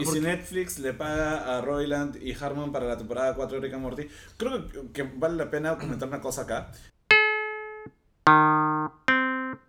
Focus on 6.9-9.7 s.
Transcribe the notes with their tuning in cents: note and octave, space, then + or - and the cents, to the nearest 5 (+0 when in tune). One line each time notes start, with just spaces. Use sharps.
A4 -45
D#3 -25
C4 -10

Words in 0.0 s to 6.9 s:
Y si Netflix le paga a Royland y Harmon para la temporada 4 de Rick and Morty, creo que, que vale la pena comentar una cosa acá.